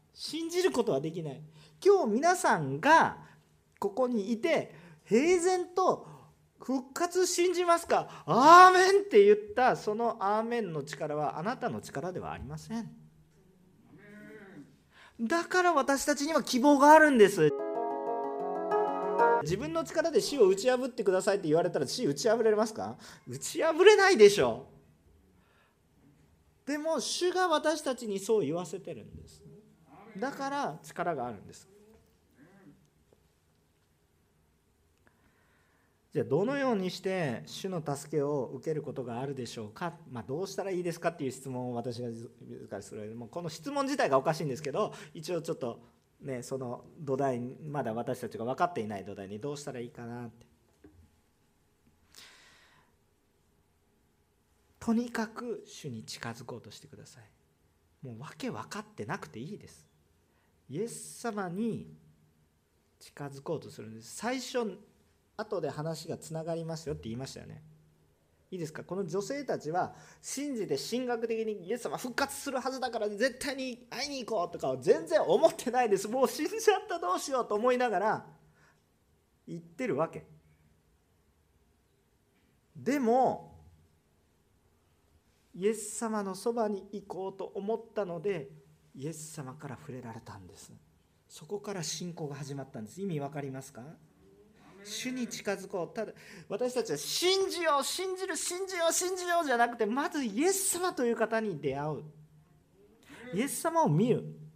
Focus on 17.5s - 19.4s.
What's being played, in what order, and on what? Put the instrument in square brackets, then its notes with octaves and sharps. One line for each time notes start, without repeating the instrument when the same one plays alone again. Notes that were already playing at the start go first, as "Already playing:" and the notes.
Already playing: [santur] C#4 G#4
E4
A#3
C#4
A#3
C#4
F#3
E4
F#3 G#4
C#4
F#3
A#3 D#4 A#4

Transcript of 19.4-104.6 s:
自分の力で死を打ち破ってくださいって言われたら死打ち破れますか？打ち破れないでしょう。でも主が私たちにそう言わせてるんです。だから力があるんです。じゃあどのようにして主の助けを受けることがあるでしょうか、まあ、どうしたらいいですかっていう質問を私が自らするもうこの質問自体がおかしいんですけど一応ちょっとね、その土台まだ私たちが分かっていない土台にどうしたらいいかなって。とにかく主に近づこうとしてください。もう訳分かってなくていいです。イエス様に近づこうとするんです。最初後で話がつながりますよって言いましたよね。いいですか？この女性たちは信じて神学的にイエス様復活するはずだから絶対に会いに行こうとかは全然思ってないです。もう死んじゃったどうしようと思いながら言ってるわけ。でもイエス様のそばに行こうと思ったのでイエス様から触れられたんです。そこから信仰が始まったんです。意味わかりますか？主に近づこう。ただ私たちは信じよう信じる信じよう信じようじゃなくてまずイエス様という方に出会う。イエス様を見る。